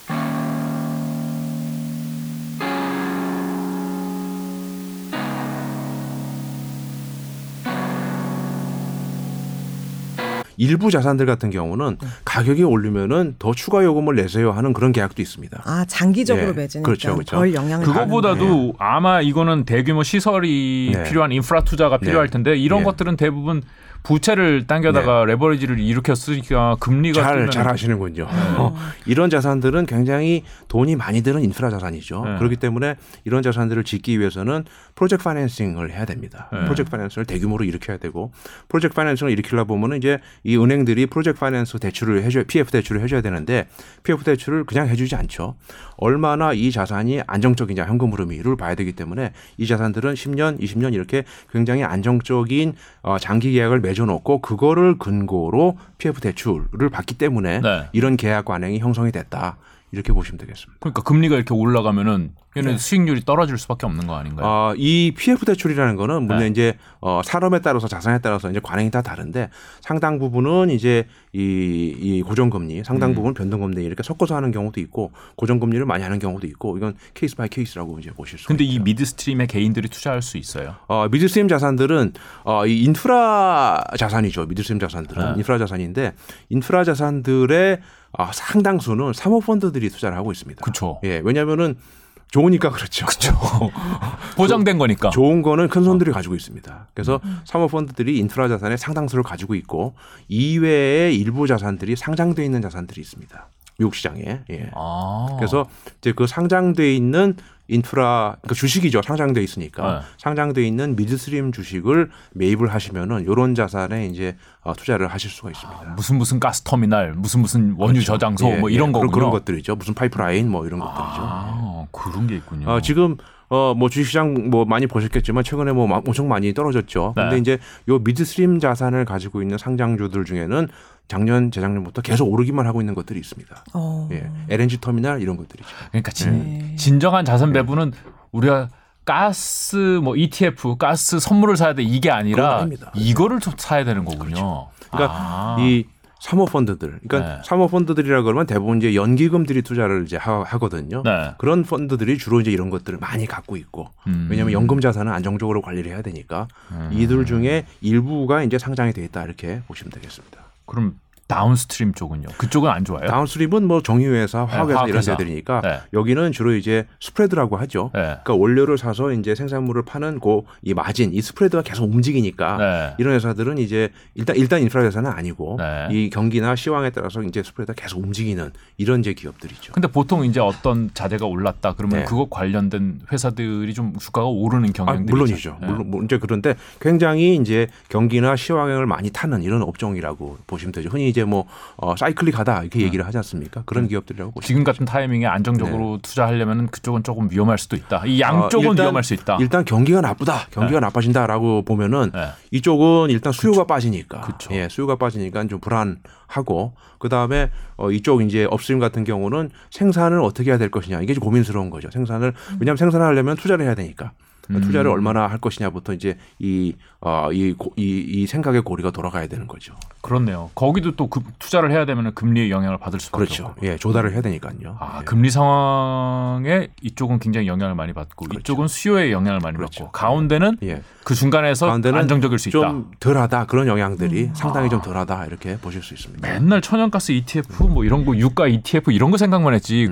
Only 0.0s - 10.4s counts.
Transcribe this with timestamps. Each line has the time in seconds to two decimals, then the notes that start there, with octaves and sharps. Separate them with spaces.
0.09 D#3 A#3 C#4
2.61 F#3 C#4 F4 G#4
5.13 C#3 G#3 B3 D#4
7.66 C#3 F#3 B3
10.18 B2 A#3 F4 B4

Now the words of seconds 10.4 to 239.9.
일부 자산들 같은 경우는 가격이 오르면은 더 추가 요금을 내세요 하는 그런 계약도 있습니다. 아 장기적으로 예, 맺으니까 그렇죠, 그렇죠. 덜 영향을 그거보다도 아마 이거는 대규모 시설이 네. 필요한 인프라 투자가 필요할 네. 텐데 이런 네. 것들은 대부분 부채를 당겨다가 레버리지를 일으켰으니까 금리가 잘, 잘 하시는군요. 이런 자산들은 굉장히 돈이 많이 드는 인프라 자산이죠. 네. 그렇기 때문에 이런 자산들을 짓기 위해서는 project financing을 해야 됩니다. 네. project financing을 대규모로 일으켜야 되고 project financing을 일으키려 보면 이제 이 은행들이 project finance 대출을 해줘 PF 대출을 해줘야 되는데 PF 대출을 그냥 해주지 않죠. 얼마나 이 자산이 안정적이냐 현금 흐름이를 봐야 되기 때문에 이 자산들은 10년, 20년 이렇게 굉장히 안정적인 어, 장기 계약을 맺 어놓고 그거를 근거로 PF 대출을 받기 때문에 네. 이런 계약 관행이 형성이 됐다 이렇게 보시면 되겠습니다. 그러니까 금리가 이렇게 올라가면은 얘는 네. 수익률이 떨어질 수밖에 없는 거 아닌가요? 어, 이 PF 대출이라는 거는 물론 네. 이제 어, 산업에 따라서 자산에 따라서 이제 관행이 다 다른데 상당 부분은 이제 이, 이 고정금리, 상당 음. 부분 변동금리 이렇게 섞어서 하는 경우도 있고 고정금리를 많이 하는 경우도 있고 이건 case by case라고 이제 보실 수 근데 있죠. 이 midstream에 개인들이 투자할 수 있어요. 어, midstream 자산들은 어, 이 인프라 자산이죠. midstream 자산들은 네. 인프라 자산인데 인프라 자산들의 어, 상당수는 사모펀드들이 투자를 하고 있습니다. 그쵸. 예, 왜냐하면은 좋으니까 그렇죠. 그렇죠. 보장된 거니까. 좋은 거는 큰 손들이 가지고 있습니다. 그래서 사모펀드들이 인프라 자산의 상당수를 가지고 있고 이외에 일부 자산들이 상장돼 있는 자산들이 있습니다. 미국 시장에. 예. 아. 그래서 이제 그 상장돼 있는 인프라 그 주식이죠 상장돼 있으니까 네. 상장돼 있는 midstream 주식을 매입을 하시면은 요런 자산에 이제 어, 투자를 하실 수가 있습니다. 무슨 무슨 가스 터미널, 무슨 무슨 원유 저장소 예, 뭐 예, 이런 그런, 거군요. 그런 것들이죠. 무슨 파이프라인 뭐 이런 것들이죠. 아, 그런 게 있군요. 어, 지금 어, 뭐 주식시장 뭐 많이 보셨겠지만 최근에 뭐 마- 엄청 많이 떨어졌죠. 근데 네. 이제 요 midstream 자산을 가지고 있는 상장주들 중에는 작년 재작년부터 계속 오르기만 하고 있는 것들이 있습니다. 어. 예. LNG 터미널 이런 것들이죠. 그러니까 진, 네. 진정한 자산 배분은 우리가 가스 뭐 ETF 가스 선물을 사야 돼 이게 아니라. 이거를 좀 사야 되는 거군요. 그러니까 아. 이 사모펀드들, 그러니까 네. 사모펀드들이라 그러면 대부분 이제 연기금들이 투자를 이제 하, 하거든요. 네. 그런 펀드들이 주로 이제 이런 것들을 많이 갖고 있고 음. 왜냐하면 연금 자산은 안정적으로 관리를 해야 되니까 음. 이들 중에 일부가 이제 상장이 돼 있다 이렇게 보시면 되겠습니다. 그럼 다운스트림 쪽은요? 그쪽은 안 좋아요? downstream은 뭐 정유회사, 화학회사 이런 화학회사. 데들이니까 네. 여기는 주로 이제 스프레드라고 하죠. 네. 그러니까 원료를 사서 이제 생산물을 파는 그이 마진, 이 스프레드가 계속 움직이니까 네. 이런 회사들은 이제 일단 일단 인프라 회사는 아니고 네. 이 경기나 시황에 따라서 이제 스프레드가 계속 움직이는 이런 이제 기업들이죠. 근데 보통 이제 어떤 자재가 올랐다 그러면 네. 그거 관련된 회사들이 좀 주가가 오르는 아, 경향들이 물론이죠. 있잖아요. 네. 물론 문제 그런데 굉장히 이제 경기나 시황을 많이 타는 이런 업종이라고 보시면 되죠. 흔히 이제 이제 뭐 어, 사이클릭하다 이렇게 얘기를 하지 않습니까? 그런 기업들이라고 보시면 지금 같은 타이밍에 안정적으로 투자하려면 그쪽은 조금 위험할 수도 있다. 이 양쪽은 어, 일단- 위험할 수 있다. 일단 경기가 나쁘다, 경기가 나빠진다라고 보면은 네. 이쪽은 일단 수요가 빠지니까, 그쵸. 예, 수요가 빠지니까 좀 불안하고 그 다음에 어, 이쪽 이제 업스트림 같은 경우는 생산을 어떻게 해야 될 것이냐 이게 좀 고민스러운 거죠. 생산을 왜냐하면 생산을 하려면 투자를 해야 되니까. 그러니까 투자를 음. 얼마나 할 것이냐부터 이제 이, 어, 이, 고- 이, 이 생각의 고리가 돌아가야 되는 거죠. 그렇네요. 거기도 또 급- 투자를 해야 되면 금리의 영향을 받을 수밖에 그렇죠. 없고. 예, 조달을 해야 되니까요. 아, 예. 금리 상황에 이쪽은 굉장히 영향을 많이 받고 그렇죠. 이쪽은 수요에 영향을 많이 그렇죠. 받고 가운데는 예. 그 중간에서 가운데는 안정적일 수 있다. 좀 덜하다 그런 영향들이 음. 상당히 아. 좀 덜하다 이렇게 보실 수 있습니다. 맨날 천연가스 ETF 뭐 이런 거 유가 ETF 이런 거 생각만 했지 음.